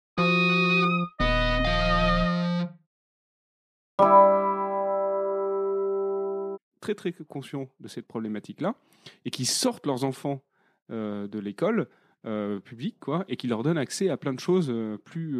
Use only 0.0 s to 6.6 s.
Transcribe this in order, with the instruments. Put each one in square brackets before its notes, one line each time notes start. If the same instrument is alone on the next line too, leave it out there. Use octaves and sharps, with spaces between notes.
[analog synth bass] F3 [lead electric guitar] F#4 [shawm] D#6
[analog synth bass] D#1 [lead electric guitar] B3 [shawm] D#5
[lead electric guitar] F3 F5
[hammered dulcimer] G3 E4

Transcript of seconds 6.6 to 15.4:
très très conscients de cette problématique-là et qui sortent leurs enfants de l'école euh, publique, quoi, et qui leur donnent accès à plein de choses euh, plus.